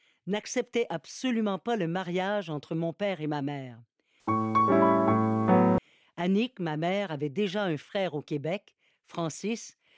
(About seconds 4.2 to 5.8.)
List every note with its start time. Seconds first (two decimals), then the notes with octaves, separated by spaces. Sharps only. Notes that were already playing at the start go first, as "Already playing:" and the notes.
4.27 A2 C#6
4.55 C#6
4.68 G3 C#4 E4
4.82 B5
5.07 A2 C#6
5.48 F#3 B3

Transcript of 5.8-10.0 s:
Annick, ma mère, avait déjà un frère au Québec, Francis,